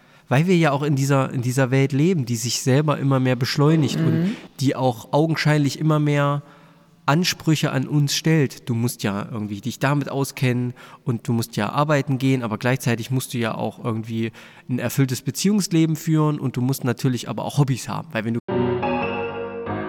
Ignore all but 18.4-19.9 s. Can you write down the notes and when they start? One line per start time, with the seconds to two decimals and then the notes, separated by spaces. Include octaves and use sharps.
18.48 F#2 B2 G3
18.82 E2 C#5 G#5 D#7 E7
19.01 G1 A#4 E7 F7
19.66 G#1 G#2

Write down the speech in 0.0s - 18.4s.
weil wir ja auch in dieser, in dieser Welt leben, die sich selber immer mehr beschleunigt mhm. und die auch augenscheinlich immer mehr Ansprüche an uns stellt. Du musst ja irgendwie dich damit auskennen und du musst ja arbeiten gehen, aber gleichzeitig musst du ja auch irgendwie ein erfülltes Beziehungsleben führen und du musst natürlich aber auch Hobbys haben, weil wenn du